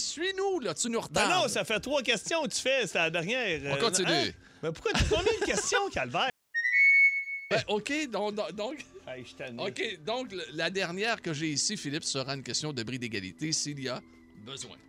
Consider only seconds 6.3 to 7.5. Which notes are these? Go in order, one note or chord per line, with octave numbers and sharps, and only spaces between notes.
A#6
B6
C#7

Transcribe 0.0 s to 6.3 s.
Suis-nous, là, tu nous Ben retardes. non, ça fait trois questions que tu fais. C'est la dernière. On euh, continue. hein? Ben pourquoi tu combien de questions, Calvaire?